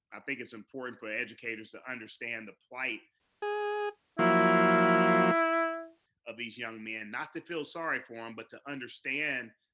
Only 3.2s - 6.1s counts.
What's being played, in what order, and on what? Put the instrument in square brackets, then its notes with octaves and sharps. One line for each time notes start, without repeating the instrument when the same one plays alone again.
[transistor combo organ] G#4
[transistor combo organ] F3 F#3 A#3 [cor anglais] E4